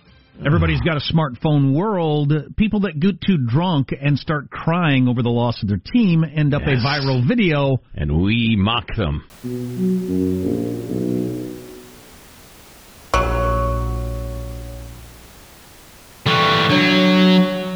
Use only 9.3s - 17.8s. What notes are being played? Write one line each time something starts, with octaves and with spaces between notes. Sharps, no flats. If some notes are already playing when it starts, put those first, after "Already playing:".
B2
F#3
F#2
A#1
B1
A#1 F#3
E3 G3 A4 C#6 F#6
F#3 D4 C#5